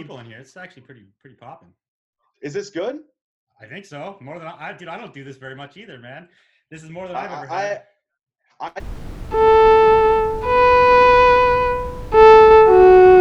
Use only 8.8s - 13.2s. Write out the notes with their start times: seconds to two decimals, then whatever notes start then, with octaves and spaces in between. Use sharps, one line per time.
9.35 A4
10.47 B4
12.15 A4
12.70 F#4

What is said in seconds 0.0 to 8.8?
people in here. It's actually pretty pretty popping. Is this good? I think so. More than I, dude. I don't do this very much either, man. This is more than I, I've ever had. I